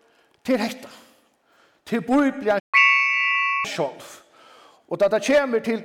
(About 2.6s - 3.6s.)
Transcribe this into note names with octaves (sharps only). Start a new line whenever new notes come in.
C#6 B6 C#7 D7 E7 F7